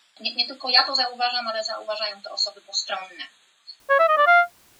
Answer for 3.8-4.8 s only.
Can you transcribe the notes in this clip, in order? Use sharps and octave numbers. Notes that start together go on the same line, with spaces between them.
C#5
E5
D#5
D5
F5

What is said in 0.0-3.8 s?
Nie, nie tylko ja to zauważam, ale zauważają to osoby postronne.